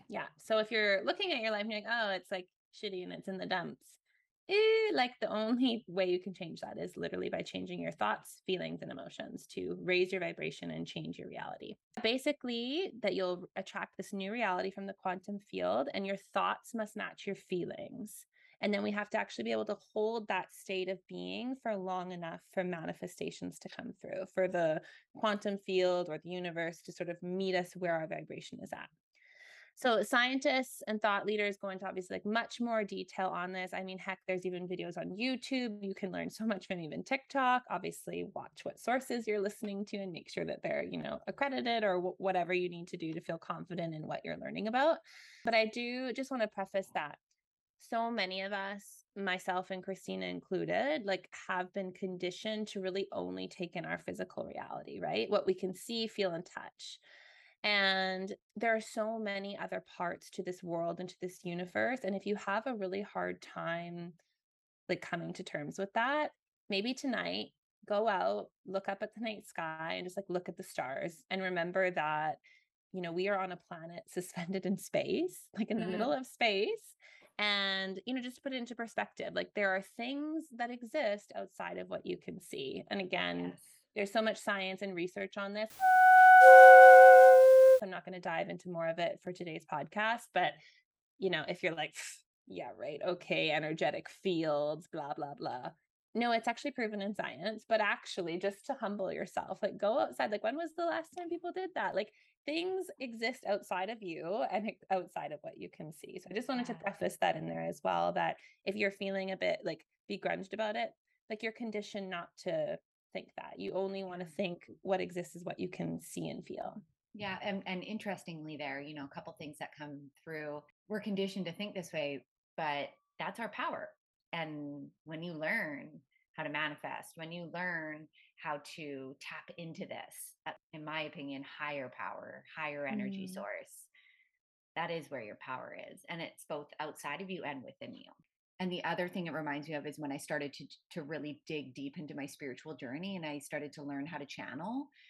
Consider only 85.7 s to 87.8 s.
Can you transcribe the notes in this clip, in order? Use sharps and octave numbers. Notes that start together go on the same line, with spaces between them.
F#5
C5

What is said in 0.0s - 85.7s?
Yeah. So if you're looking at your life and you're like, oh, it's like shitty and it's in the dumps, eh, like the only way you can change that is literally by changing your thoughts, feelings, and emotions to raise your vibration and change your reality. Basically, that you'll attract this new reality from the quantum field, and your thoughts must match your feelings. And then we have to actually be able to hold that state of being for long enough for manifestations to come through, for the quantum field or the universe to sort of meet us where our vibration is at. So scientists and thought leaders go into obviously like much more detail on this. I mean, heck, there's even videos on YouTube. You can learn so much from even TikTok. Obviously, watch what sources you're listening to and make sure that they're, you know, accredited or w- whatever you need to do to feel confident in what you're learning about. But I do just want to preface that so many of us, myself and Christina included, like have been conditioned to really only take in our physical reality, right? What we can see, feel, and touch. And there are so many other parts to this world and to this universe. And if you have a really hard time, like coming to terms with that, maybe tonight go out, look up at the night sky, and just like look at the stars and remember that, you know, we are on a planet suspended in space, like in the mm. middle of space. And, you know, just put it into perspective, like there are things that exist outside of what you can see. And again, yes there's so much science and research on this.